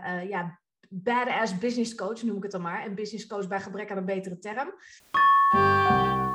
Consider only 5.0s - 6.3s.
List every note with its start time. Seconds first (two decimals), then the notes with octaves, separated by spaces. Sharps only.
5.14 C#6 D#6 A6
5.53 G1 G4
5.86 C2 F#5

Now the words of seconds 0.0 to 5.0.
ja, badass business coach, noem ik het dan maar. En business coach bij gebrek aan een betere term.